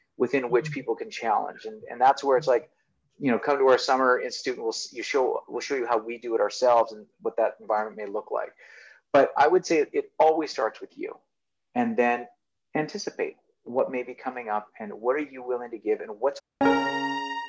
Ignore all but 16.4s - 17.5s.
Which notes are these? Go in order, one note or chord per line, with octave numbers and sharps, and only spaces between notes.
C#3 C#4 A#4 A#5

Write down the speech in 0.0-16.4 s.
within which mm-hmm. people can challenge, and and that's where it's like you know come to our summer institute and we'll you show we'll show you how we do it ourselves and what that environment may look like but I would say it always starts with you. And then anticipate what may be coming up and what are you willing to give and what's